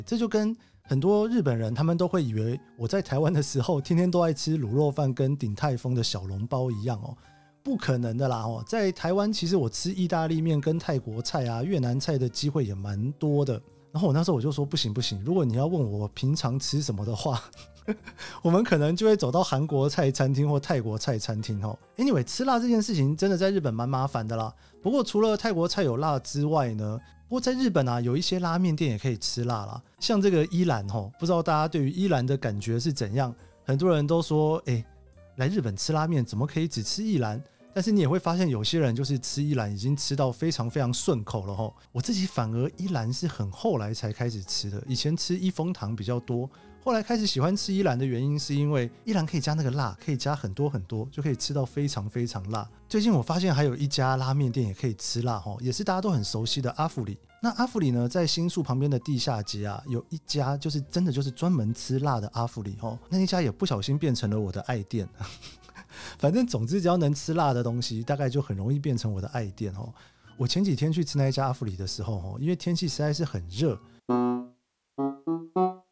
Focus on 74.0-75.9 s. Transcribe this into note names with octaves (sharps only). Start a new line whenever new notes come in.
B2
C#3
E3
F#3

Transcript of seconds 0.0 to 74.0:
这就跟很多日本人，他们都会以为我在台湾的时候，天天都爱吃卤肉饭跟鼎泰丰的小笼包一样哦，不可能的啦哦。在台湾，其实我吃意大利面跟泰国菜啊、越南菜的机会也蛮多的。然后我那时候我就说不行不行，如果你要问我平常吃什么的话。我们可能就会走到韩国菜餐厅或泰国菜餐厅哦。Anyway，吃辣这件事情真的在日本蛮麻烦的啦。不过除了泰国菜有辣之外呢，不过在日本啊，有一些拉面店也可以吃辣啦。像这个伊兰哦，不知道大家对于伊兰的感觉是怎样？很多人都说，哎，来日本吃拉面怎么可以只吃一兰？但是你也会发现，有些人就是吃一兰已经吃到非常非常顺口了吼。我自己反而一兰是很后来才开始吃的，以前吃一风堂比较多，后来开始喜欢吃一兰的原因是因为一兰可以加那个辣，可以加很多很多，就可以吃到非常非常辣。最近我发现还有一家拉面店也可以吃辣吼，也是大家都很熟悉的阿福里。那阿福里呢，在新宿旁边的地下街啊，有一家就是真的就是专门吃辣的阿福里吼，那一家也不小心变成了我的爱店。反正总之，只要能吃辣的东西，大概就很容易变成我的爱店哦。我前几天去吃那一家阿芙里的时候，哦，因为天气实在是很热，